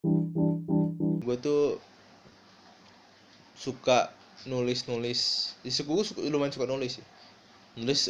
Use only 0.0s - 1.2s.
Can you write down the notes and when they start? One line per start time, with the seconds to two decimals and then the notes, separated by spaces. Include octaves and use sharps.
0.04 E3 G3 D4
0.35 E3 G3 D4
0.68 E3 G3 D4
1.00 E3 G3 D4